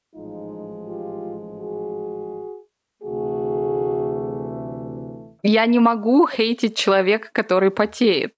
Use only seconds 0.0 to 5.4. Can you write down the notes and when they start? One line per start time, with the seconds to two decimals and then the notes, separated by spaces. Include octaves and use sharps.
0.13 A1 G#2 F3 G#3 D#4 F4
0.86 F4 G4
1.57 F#4 G#4
3.02 D2 C3 E3 A3 F#4 G#4